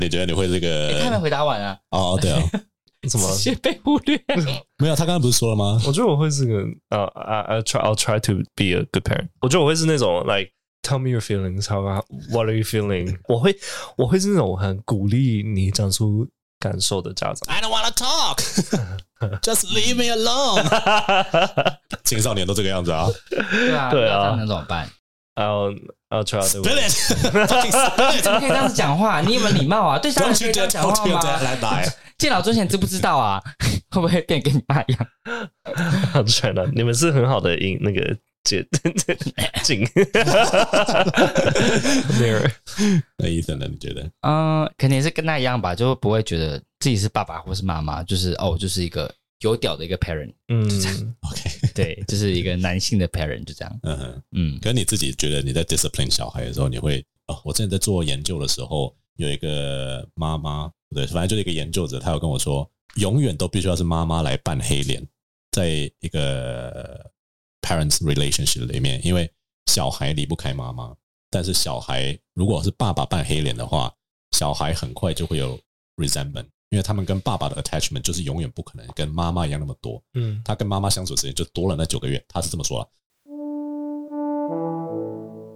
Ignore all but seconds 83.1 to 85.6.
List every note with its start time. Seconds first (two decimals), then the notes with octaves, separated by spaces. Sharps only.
83.28 D4
84.08 D4
84.48 E3
84.89 A2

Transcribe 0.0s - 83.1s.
你觉得你会这个？他还没回答完啊？哦，对啊，怎么？先被忽略？没有，他刚刚不是说了吗？我觉得我会是个呃，I I try I'll try to be a good parent。我觉得我会是那种 like。Tell me your feelings. How what are you feeling? 我会我会是那种很鼓励你讲出感受的家长。I don't want to talk. Just leave me alone. 青少年都这个样子啊。对啊，对啊，那怎么办？I'll I'll try to. Spill it. 怎么可以这样子讲话？你有没有礼貌啊？对家长可以这样讲话吗？来来，见老尊贤知不知道啊？会不会变跟你爸一样？I'll 你们是很好的音那个。姐，紧，mirror，那意思呢？你觉得？嗯，肯定是跟他一样吧，就不会觉得自己是爸爸或是妈妈，就是哦，就是一个 有屌的一个 parent，嗯，OK，对， 就是一个男性的 parent，就这样，嗯哼，嗯。可是你自己觉得你在 discipline 小孩的时候，你会哦？我之前在做研究的时候，有一个妈妈，对，反正就是一个研究者，他有跟我说，永远都必须要是妈妈来扮黑脸，在一个。Parents relationship 里面，因为 小孩离不开妈妈，但是小孩如果是爸爸扮黑脸的话，小孩很快就会有 resentment，因为他们跟爸爸的 attachment 就是永远不可能跟妈妈一样那么多。嗯，他跟妈妈相处时间就多了那九个月，他是这么说。